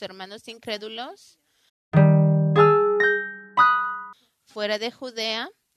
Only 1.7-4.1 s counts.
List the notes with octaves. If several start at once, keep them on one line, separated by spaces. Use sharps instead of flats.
D#3 G3
G#4 G#5 A5 E6 F6
G6 A#6
B5 D#6 F#6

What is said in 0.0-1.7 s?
hermanos incrédulos